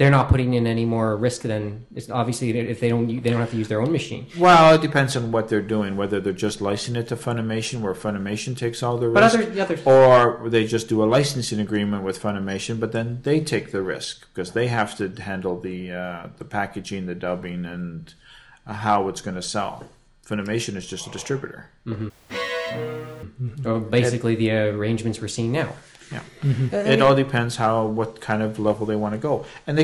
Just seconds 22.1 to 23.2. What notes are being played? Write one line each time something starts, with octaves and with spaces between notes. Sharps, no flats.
B4 C#5 E5 C6 A#6
B2 D#3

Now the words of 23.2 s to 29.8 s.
or basically the arrangements we're seeing now. Yeah, Uh, it all depends how what kind of level they want to go, and they